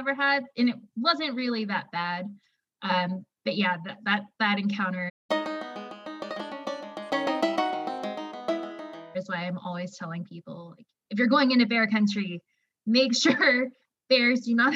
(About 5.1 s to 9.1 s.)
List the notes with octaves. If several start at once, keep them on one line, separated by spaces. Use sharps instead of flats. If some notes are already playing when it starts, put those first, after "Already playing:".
G#3 D#4 D#5
D#4
B3
G#3
G#3
D#4
G#3 D5
D#5
G#3 D4 D5
C#4
C#4 D4 D5
G#3
G#3
D#3 C#4 C#5
C4 D#4 D#5
G3 E4 E5
D#4 F#4 F#5
D#3
C4
G#3
D#4
B3
G#3 E4 E5
G#3
D#4
E3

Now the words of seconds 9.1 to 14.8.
is why I'm always telling people like if you're going into bear country, make sure bears do not